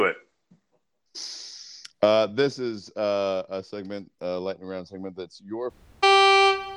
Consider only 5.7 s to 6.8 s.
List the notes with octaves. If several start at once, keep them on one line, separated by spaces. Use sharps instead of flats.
G4